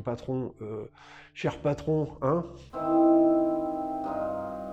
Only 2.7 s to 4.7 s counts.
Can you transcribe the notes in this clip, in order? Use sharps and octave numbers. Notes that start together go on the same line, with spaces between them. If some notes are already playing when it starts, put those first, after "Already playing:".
D#3 E3 C4
G2 D#4 F4